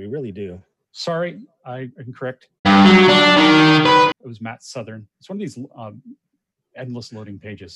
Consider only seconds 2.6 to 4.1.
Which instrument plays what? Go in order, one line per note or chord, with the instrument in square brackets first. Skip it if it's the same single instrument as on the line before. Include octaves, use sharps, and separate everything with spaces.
[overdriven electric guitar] G2
F#3
D4
D#3
B4